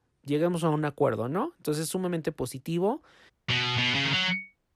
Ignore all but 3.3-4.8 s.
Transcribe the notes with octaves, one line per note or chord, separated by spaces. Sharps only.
B2
B2
C#3
D#3
F#3